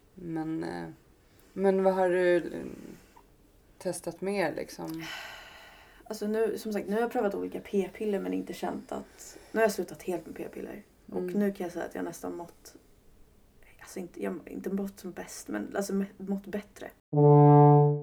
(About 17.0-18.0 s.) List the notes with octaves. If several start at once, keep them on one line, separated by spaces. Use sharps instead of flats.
D3